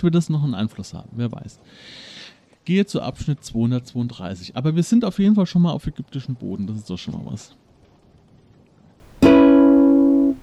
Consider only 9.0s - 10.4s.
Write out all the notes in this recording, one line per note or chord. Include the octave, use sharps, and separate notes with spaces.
C#4 E4 B4